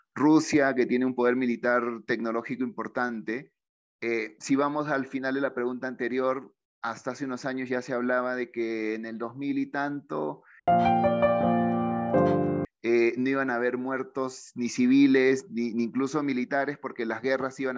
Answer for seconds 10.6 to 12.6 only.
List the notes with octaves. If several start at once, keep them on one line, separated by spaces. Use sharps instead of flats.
A#2 F3 F5
G5
D5
D5
A#2 F3
G2 D3 F3 C5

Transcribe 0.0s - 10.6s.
Rusia, que tiene un poder militar tecnológico importante. Eh, si vamos al final de la pregunta anterior, hasta hace unos años ya se hablaba de que en el 2000 y tanto